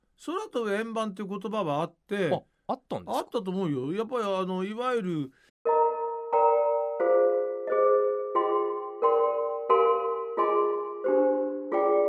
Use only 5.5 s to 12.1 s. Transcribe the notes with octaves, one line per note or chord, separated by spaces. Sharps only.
A#4 D#5 A#5
A#4 D5 G5 A#5
F4 G#4 C5 F5
G#4 C5 D#5
F4 G#4 D#5 G5 C6
A#4 D5 G5 C6
G4 A#4 F5 G#5 C6
F4 G#4 D#5 G#5 C6
D4 G4 C5
F4 G#4 D5 G5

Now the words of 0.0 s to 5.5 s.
空飛ぶ円盤っていう言葉はあって。あったんですか？あったと思うよ。やっぱりあのいわゆる